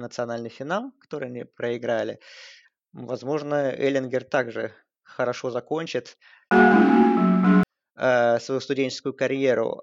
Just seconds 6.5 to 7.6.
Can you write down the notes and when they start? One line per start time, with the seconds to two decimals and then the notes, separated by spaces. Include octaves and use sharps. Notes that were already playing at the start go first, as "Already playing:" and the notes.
6.51 G3 A#3 F#4 G#4 F5 F#5
6.71 A3 C#4 D#4 F4
6.90 A#3 F#4
7.17 F#3
7.43 F#3 G3 D4 G#4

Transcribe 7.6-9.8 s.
э, свою студенческую карьеру.